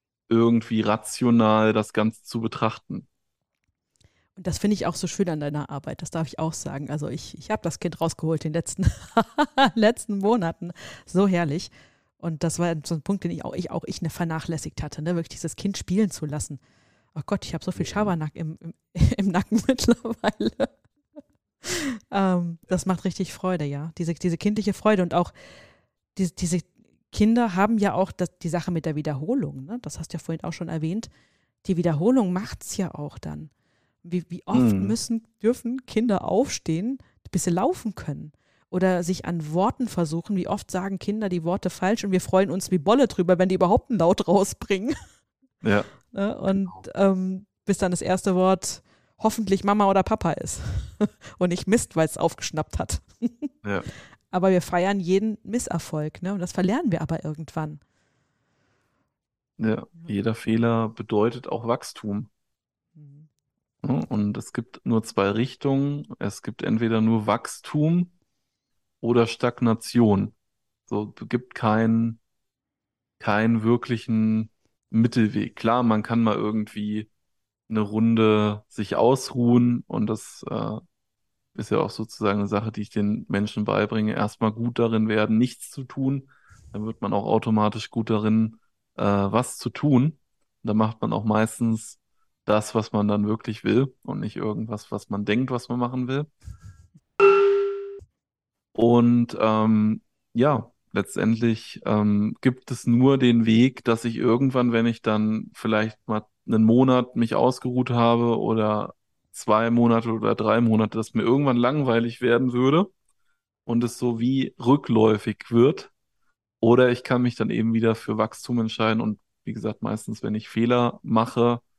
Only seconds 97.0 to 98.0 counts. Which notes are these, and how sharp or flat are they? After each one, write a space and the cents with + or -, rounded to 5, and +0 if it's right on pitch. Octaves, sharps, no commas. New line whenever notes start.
G4 +25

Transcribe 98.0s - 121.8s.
Und ähm, ja, letztendlich ähm, gibt es nur den Weg, dass ich irgendwann, wenn ich dann vielleicht mal einen Monat mich ausgeruht habe oder zwei Monate oder drei Monate, dass mir irgendwann langweilig werden würde und es so wie rückläufig wird. Oder ich kann mich dann eben wieder für Wachstum entscheiden und wie gesagt, meistens, wenn ich Fehler mache,